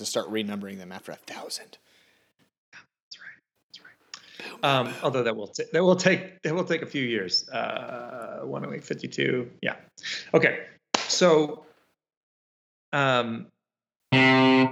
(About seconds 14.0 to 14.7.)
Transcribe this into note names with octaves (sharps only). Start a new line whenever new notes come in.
C3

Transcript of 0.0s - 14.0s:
to start renumbering them after a thousand. That's right. That's right. Um, although that will t- that will take that will take a few years. Uh, 108, 52. Yeah. Okay. So, um,